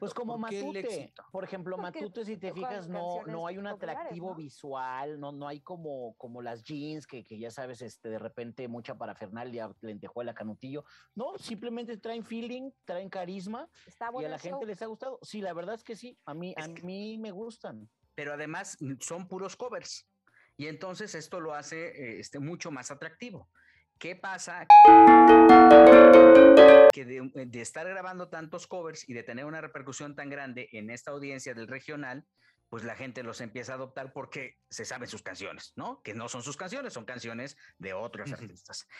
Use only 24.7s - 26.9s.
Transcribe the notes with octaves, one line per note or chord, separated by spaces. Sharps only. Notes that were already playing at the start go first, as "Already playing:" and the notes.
Already playing: G#5
E4 A4
B3
E4 A4
B3 F#5
E4 A4 D5
C5
B3 C#5
E4 A4 C5
C#4 C#5
F#4 A4 D5
C#5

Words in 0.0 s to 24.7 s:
Pues como Matute. Por ejemplo, Matute, si te fijas, no, no hay un atractivo visual, no, no hay como, como las jeans que, que ya sabes, este, de repente mucha parafernalia, lentejuela, canutillo. No, simplemente traen feeling, traen carisma y a la gente les ha gustado. Sí, la verdad es que sí, a mí, a mí me gustan. Pero además son puros covers. Y entonces esto lo hace eh, este, mucho más atractivo. ¿Qué pasa?